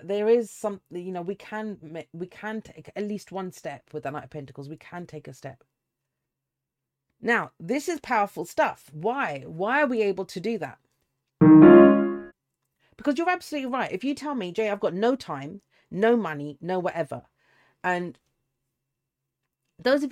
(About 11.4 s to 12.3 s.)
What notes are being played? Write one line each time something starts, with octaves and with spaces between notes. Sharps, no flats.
D#3
G#3 C#4 F4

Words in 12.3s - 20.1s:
Because you're absolutely right. If you tell me, Jay, I've got no time, no money, no whatever, and those of